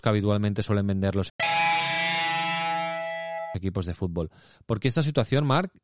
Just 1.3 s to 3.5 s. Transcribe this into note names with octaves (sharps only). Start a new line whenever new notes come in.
E5 G#5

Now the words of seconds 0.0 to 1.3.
que habitualmente suelen vender los